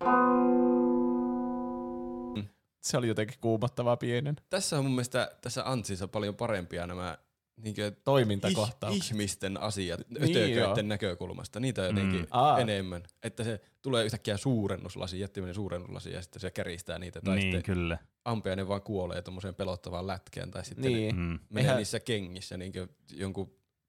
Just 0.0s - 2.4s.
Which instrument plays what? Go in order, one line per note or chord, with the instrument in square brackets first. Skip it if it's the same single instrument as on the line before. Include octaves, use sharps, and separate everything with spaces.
[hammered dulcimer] F3 B3